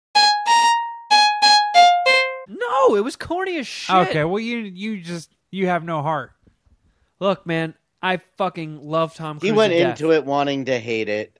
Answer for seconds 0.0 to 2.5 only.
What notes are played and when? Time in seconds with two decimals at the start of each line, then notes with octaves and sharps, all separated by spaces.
0.15 G#5
0.47 A#5
1.11 G#5
1.42 G#5
1.75 F5
2.06 C5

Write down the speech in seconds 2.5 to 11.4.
scene. No, it was corny as shit. Okay, well you you just you have no heart. Look, man, I fucking love Tom Cruise. He went to death. into it wanting to hate it.